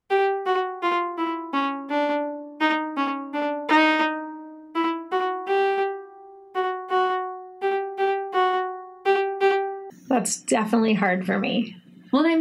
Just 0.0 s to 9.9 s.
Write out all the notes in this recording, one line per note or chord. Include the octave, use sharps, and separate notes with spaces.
G4
F#4
F4
E4
C#4
D4
D#4
C#4
D4
D#4
E4
F#4
G4
F#4
F#4
G4
G4
F#4
G4
G4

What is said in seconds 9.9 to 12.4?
that's definitely hard for me well, I'm